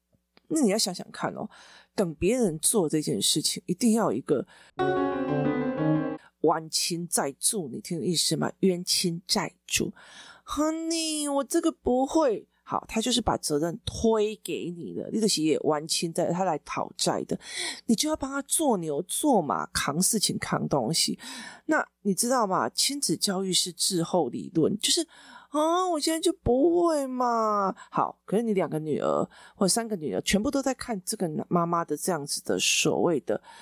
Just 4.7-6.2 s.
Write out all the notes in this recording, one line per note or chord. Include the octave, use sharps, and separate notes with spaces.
C#3 F#4
C#4
C4
D3 C4
B3
C4
D#3 C#4
C4